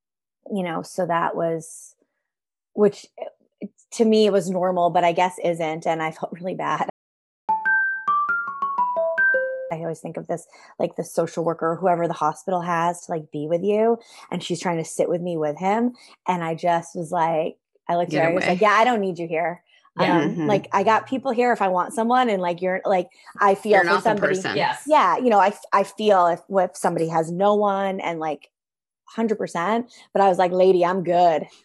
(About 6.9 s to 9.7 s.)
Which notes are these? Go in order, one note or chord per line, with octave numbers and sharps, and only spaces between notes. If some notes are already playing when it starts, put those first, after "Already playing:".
A5
G6
D6
F6
C#6
C#6
B5
E5
G6
C5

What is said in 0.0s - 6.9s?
you know, so that was, which eh, to me it was normal, but I guess isn't. And I felt really bad.